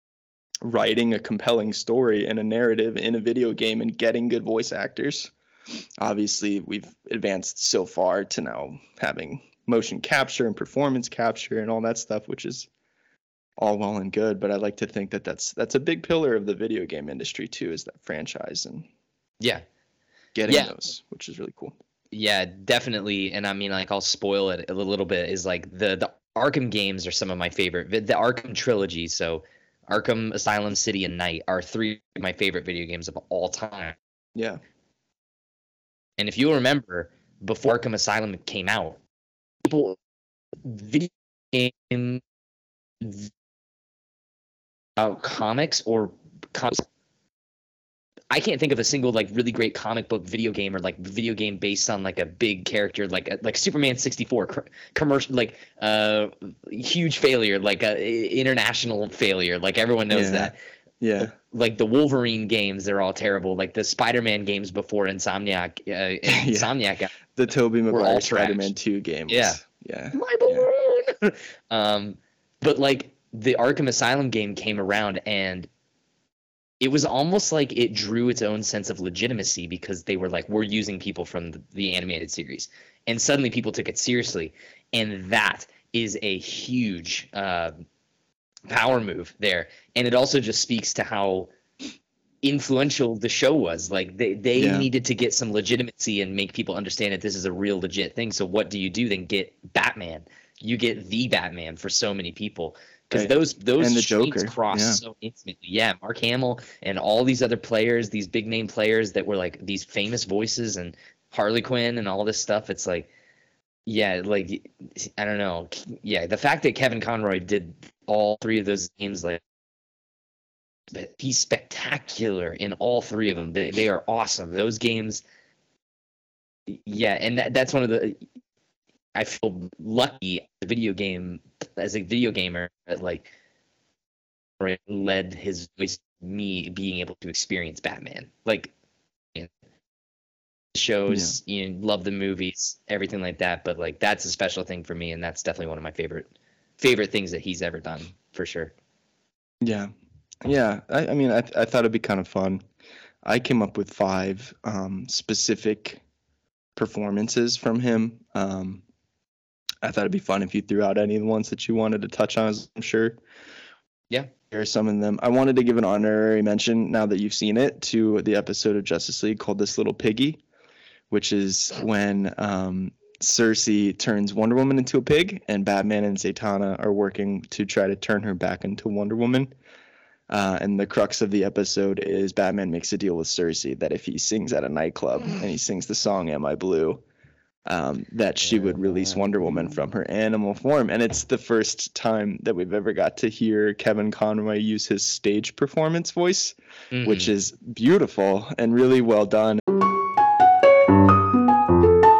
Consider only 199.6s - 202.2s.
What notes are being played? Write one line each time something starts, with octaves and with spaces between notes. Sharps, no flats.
G3
C#6
G#5
F#5
C#5
G2
D#6
B3
G#5
F2
A4
A5